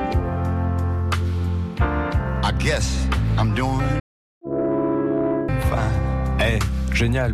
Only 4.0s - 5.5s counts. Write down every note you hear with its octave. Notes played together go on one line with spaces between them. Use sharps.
C#2 G#2 E4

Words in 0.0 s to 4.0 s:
I'm doing